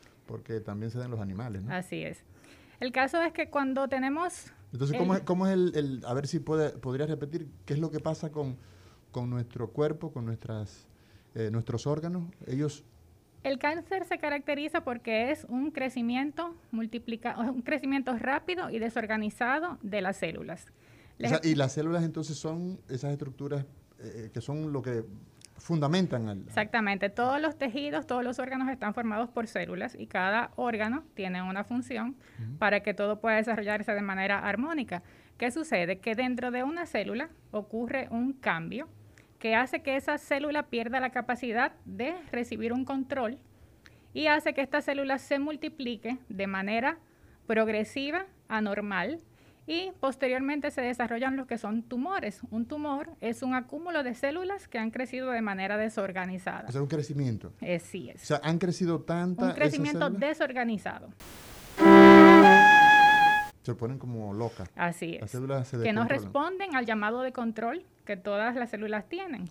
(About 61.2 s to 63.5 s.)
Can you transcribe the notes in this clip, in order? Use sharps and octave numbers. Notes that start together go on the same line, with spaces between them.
G3 E4
G#5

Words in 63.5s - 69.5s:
Se ponen como locas. Así Las es. células se Que no responden al llamado de control que todas las células tienen.